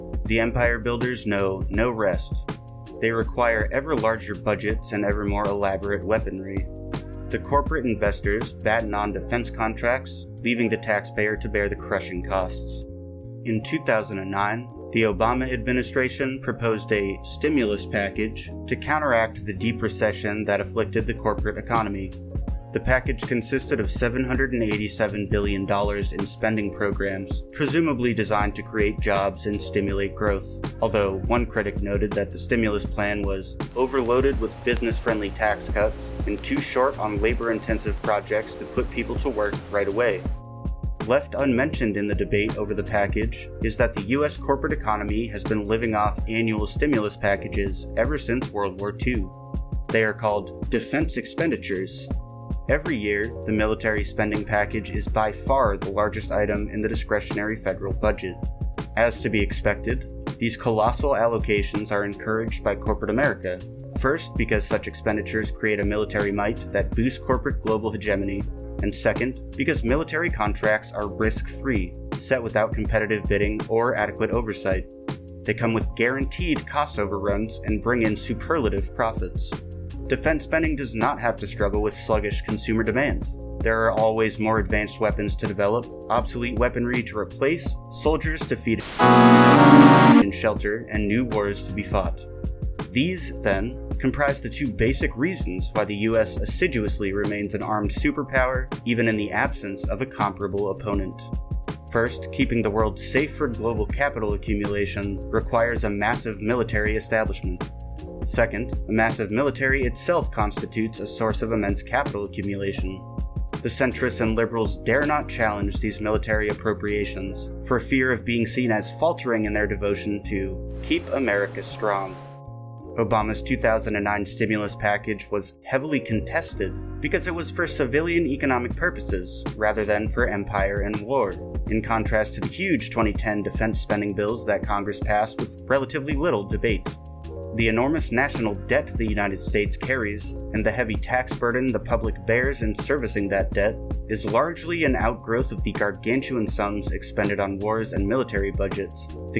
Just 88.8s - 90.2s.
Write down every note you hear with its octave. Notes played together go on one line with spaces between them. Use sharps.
B2 F#3 A#3 B3 E4 G#4
D4
C3 D#3 F#3 A#3 C#4